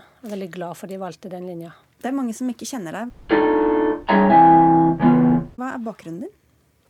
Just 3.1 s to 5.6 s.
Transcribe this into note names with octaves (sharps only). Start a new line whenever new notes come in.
D4 D#4 F4 A4
G3 D4 G#4 C#5 E5 A#5
C3 E3 E5 G#5
C#3 E3 B3 F4